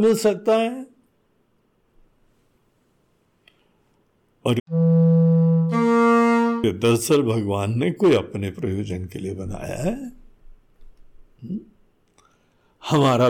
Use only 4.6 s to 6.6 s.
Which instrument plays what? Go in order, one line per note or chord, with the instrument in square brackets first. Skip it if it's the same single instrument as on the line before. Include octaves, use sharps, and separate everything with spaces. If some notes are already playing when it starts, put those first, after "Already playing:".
[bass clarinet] E3
[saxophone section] A#3